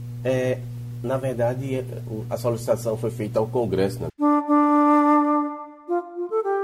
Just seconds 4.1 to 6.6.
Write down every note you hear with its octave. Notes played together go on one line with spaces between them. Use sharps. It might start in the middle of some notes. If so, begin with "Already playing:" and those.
D4
D4
F4
F4
A4
G4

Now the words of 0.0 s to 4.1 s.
É, na verdade, é, a solicitação foi feita ao Congresso, né?